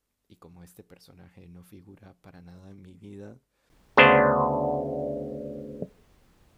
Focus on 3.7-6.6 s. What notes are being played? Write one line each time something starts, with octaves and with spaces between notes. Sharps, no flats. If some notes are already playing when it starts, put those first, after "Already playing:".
D2 C#3 B3 D4 C5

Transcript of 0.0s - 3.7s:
Y como este personaje no figura para nada en mi vida,